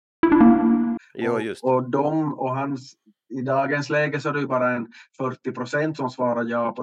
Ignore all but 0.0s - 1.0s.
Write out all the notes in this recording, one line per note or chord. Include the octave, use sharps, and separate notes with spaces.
E4
D4
A#3